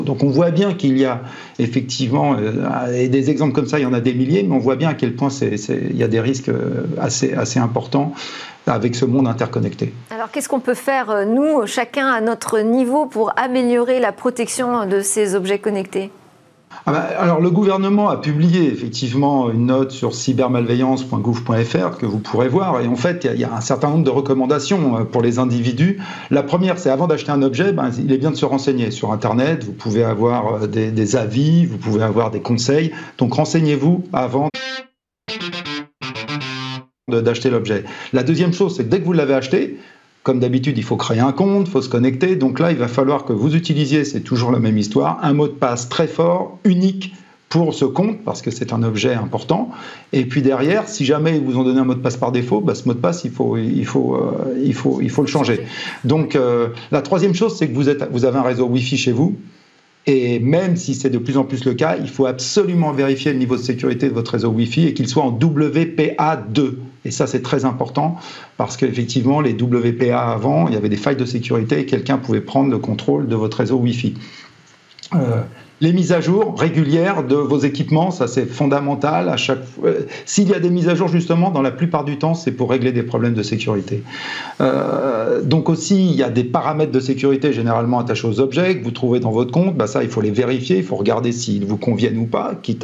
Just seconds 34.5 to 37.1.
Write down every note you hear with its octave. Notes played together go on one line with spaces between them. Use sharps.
C4
A3
F3
F3
D3
C3
A2
D3
C3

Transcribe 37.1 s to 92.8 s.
d'acheter l'objet. La deuxième chose c'est que dès que vous l'avez acheté, comme d'habitude, il faut créer un compte, il faut se connecter. Donc là, il va falloir que vous utilisiez, c'est toujours la même histoire, un mot de passe très fort, unique, pour ce compte, parce que c'est un objet important. Et puis derrière, si jamais ils vous ont donné un mot de passe par défaut, bah, ce mot de passe, il faut, il faut, euh, il faut, il faut le changer. Donc euh, la troisième chose, c'est que vous, êtes, vous avez un réseau Wi-Fi chez vous. Et même si c'est de plus en plus le cas, il faut absolument vérifier le niveau de sécurité de votre réseau Wi-Fi et qu'il soit en WPA2. Et ça, c'est très important parce qu'effectivement, les WPA avant, il y avait des failles de sécurité et quelqu'un pouvait prendre le contrôle de votre réseau Wi-Fi. Euh, les mises à jour régulières de vos équipements, ça c'est fondamental. S'il y a des mises à jour justement, dans la plupart du temps, c'est pour régler des problèmes de sécurité. Euh, donc aussi, il y a des paramètres de sécurité généralement attachés aux objets que vous trouvez dans votre compte. Bah ça, il faut les vérifier, il faut regarder s'ils vous conviennent ou pas, quitte